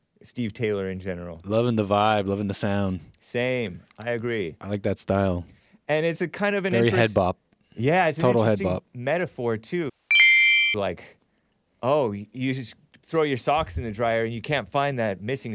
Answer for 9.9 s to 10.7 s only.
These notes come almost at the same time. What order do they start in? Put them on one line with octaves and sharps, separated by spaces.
D7 G7 C7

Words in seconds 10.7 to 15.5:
Like, oh, you just throw your socks in the dryer and you can't find that missing